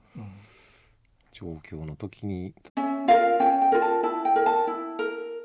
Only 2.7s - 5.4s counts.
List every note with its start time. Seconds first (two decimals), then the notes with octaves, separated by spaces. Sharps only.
2.77 C#4 E5
3.08 F4 A#4 F5
3.40 C#4 G5
3.62 G5
3.72 F4 A#4
3.82 A5
4.03 E4 A5
4.25 G5
4.36 A#4
4.46 A5
4.67 E4
4.99 A#4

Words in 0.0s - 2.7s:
ううん状況の時に